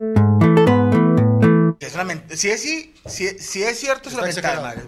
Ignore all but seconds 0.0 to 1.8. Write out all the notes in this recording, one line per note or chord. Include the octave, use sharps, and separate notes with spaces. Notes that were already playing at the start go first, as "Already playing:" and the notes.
Already playing: A3
G#2
E3 A3
A4
G#2 B3 B4
E3 A3
A2
E3 A3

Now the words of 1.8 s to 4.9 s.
Si es, una men- si es, sí, si, si es cierto, es una mentada, es